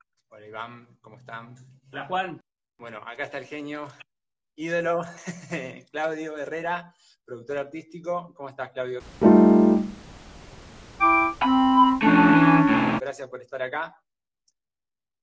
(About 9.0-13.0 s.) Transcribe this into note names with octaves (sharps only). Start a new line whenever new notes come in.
G3 A3 D#4 F4
E4 G5 D6
C4 B5
F3 A3 C#4 D4
E3
A2 C3